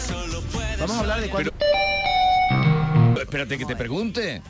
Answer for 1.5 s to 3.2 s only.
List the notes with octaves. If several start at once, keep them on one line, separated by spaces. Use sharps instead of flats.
D5
G5
F#5
C2
D#3
A#2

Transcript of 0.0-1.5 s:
Vamos a hablar de cuándo...